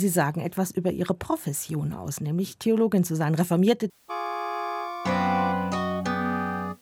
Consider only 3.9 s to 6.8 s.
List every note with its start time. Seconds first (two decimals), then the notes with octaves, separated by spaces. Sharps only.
4.09 F4 G#4 C#6 D6
5.05 F#2 B3 C4 D4 B4
5.72 F#4 D#5
6.06 B3 G#4 D5 G5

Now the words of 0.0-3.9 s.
sie sagen etwas über ihre Profession aus, nämlich Theologin zu sein, reformierte